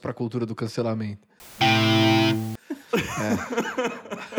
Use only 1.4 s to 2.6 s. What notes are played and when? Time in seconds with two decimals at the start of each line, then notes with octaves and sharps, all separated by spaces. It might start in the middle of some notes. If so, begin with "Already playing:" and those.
1.61 A2 C3 E4 G5